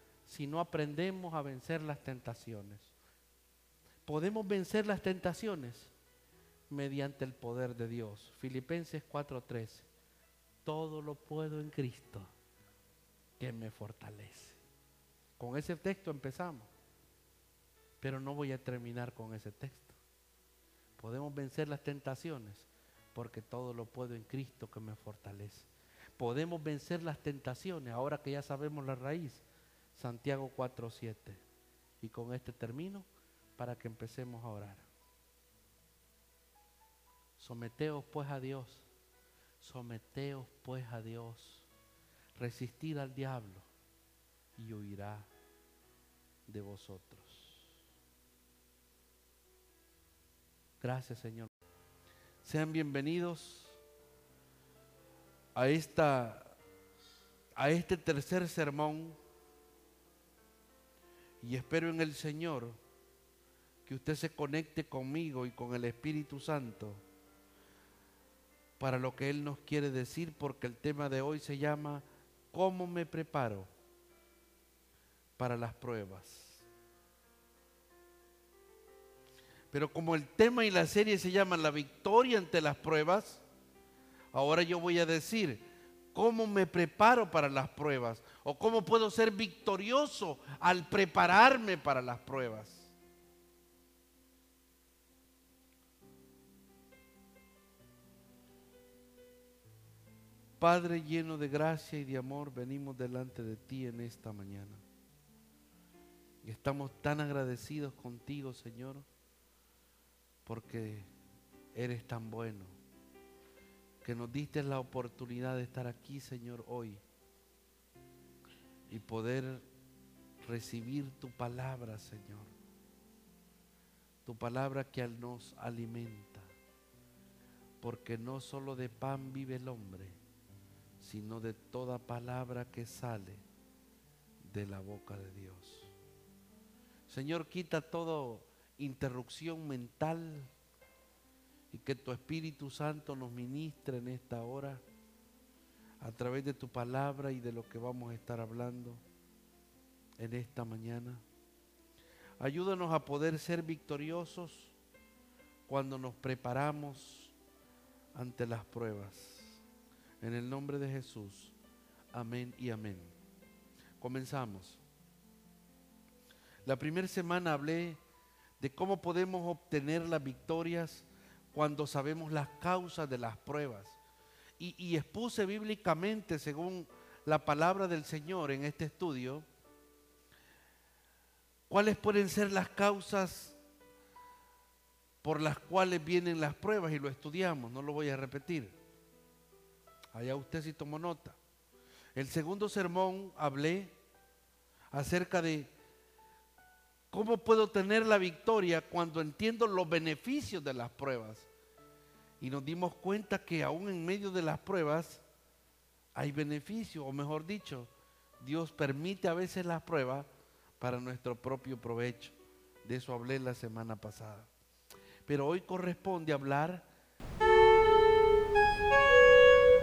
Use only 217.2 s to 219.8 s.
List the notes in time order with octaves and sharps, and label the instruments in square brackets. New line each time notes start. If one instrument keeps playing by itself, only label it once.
[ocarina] F#4 [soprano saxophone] A4
[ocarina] G#4 [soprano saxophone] A4
[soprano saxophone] G#5
C#5
[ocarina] B4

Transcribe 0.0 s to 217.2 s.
si no aprendemos a vencer las tentaciones. Podemos vencer las tentaciones mediante el poder de Dios. Filipenses 4:13. Todo lo puedo en Cristo que me fortalece. Con ese texto empezamos. Pero no voy a terminar con ese texto. Podemos vencer las tentaciones porque todo lo puedo en Cristo que me fortalece. Podemos vencer las tentaciones ahora que ya sabemos la raíz. Santiago 4:7. Y con este termino para que empecemos a orar. Someteos pues a Dios. Someteos pues a Dios. Resistid al diablo y huirá de vosotros. Gracias Señor. Sean bienvenidos a esta a este tercer sermón y espero en el Señor que usted se conecte conmigo y con el Espíritu Santo para lo que Él nos quiere decir, porque el tema de hoy se llama ¿Cómo me preparo para las pruebas? Pero como el tema y la serie se llaman La victoria ante las pruebas, ahora yo voy a decir, ¿cómo me preparo para las pruebas? ¿O cómo puedo ser victorioso al prepararme para las pruebas? Padre lleno de gracia y de amor, venimos delante de ti en esta mañana. Y estamos tan agradecidos contigo, Señor porque eres tan bueno, que nos diste la oportunidad de estar aquí, Señor, hoy y poder recibir tu palabra, Señor. Tu palabra que nos alimenta, porque no solo de pan vive el hombre, sino de toda palabra que sale de la boca de Dios. Señor, quita todo interrupción mental y que tu Espíritu Santo nos ministre en esta hora a través de tu palabra y de lo que vamos a estar hablando en esta mañana. Ayúdanos a poder ser victoriosos cuando nos preparamos ante las pruebas. En el nombre de Jesús. Amén y amén. Comenzamos. La primera semana hablé de cómo podemos obtener las victorias cuando sabemos las causas de las pruebas. Y, expuse bíblicamente, según la palabra del Señor en este estudio, ¿Cuáles pueden ser las causas por las cuales vienen las pruebas? Y lo estudiamos, no lo voy a repetir. Allá usted sí tomó nota. El segundo sermón hablé acerca de cómo puedo tener la victoria cuando entiendo los beneficios de las pruebas. Y nos dimos cuenta que aún en medio de las pruebas hay beneficio, o mejor dicho, Dios permite a veces las pruebas para nuestro propio provecho. De eso hablé la semana pasada. Pero hoy corresponde hablar